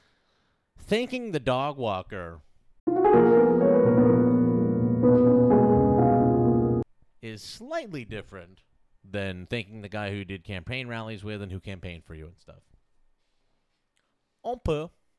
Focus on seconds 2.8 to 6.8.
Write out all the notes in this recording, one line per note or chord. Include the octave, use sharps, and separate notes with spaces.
F4
F#4
G#4
F3 A#3 A#4
B3
G#3 C#5
B4
A#2 A#4
B3 B4
F3
B3
G#3
A#2
B2 B3 B4
C#4
G#3 A#3 G#4
C#2
B2 F4 F5
C#4
A#3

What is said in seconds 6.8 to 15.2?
is slightly different than thanking the guy who did campaign rallies with and who campaigned for you and stuff. On peut,